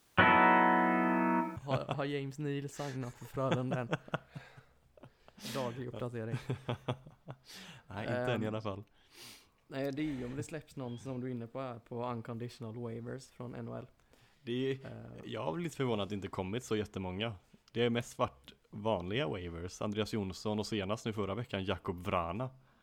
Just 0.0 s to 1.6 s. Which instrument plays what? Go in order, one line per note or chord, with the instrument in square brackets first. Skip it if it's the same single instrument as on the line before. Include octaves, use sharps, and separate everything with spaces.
[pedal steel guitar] F#3 B3 D#4 E4 A4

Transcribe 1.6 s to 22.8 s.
Har, har James Neal signat för Frölunda? Daglig uppdatering. Nej, inte än i Ehm, alla fall. Nej, det är ju om det släpps någon som du är inne på här på unconditional waivers från NHL. Det är, Eh, jag har blivit förvånad att det inte kommit så jättemånga. Det är mest varit vanliga waivers. Andreas Jonsson och senast nu förra veckan Jakob Vrana.